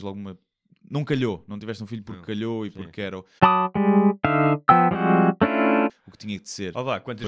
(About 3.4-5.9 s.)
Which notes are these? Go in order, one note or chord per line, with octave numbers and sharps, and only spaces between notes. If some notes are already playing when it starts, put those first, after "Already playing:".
F#3 A5 B5 D6 D#6
G3 G#3
D3 D#4 E5 F5
F3 B3 G5 E6
F3 G3 G#3 C4 F#4
A3 C#4 D4 E4 F4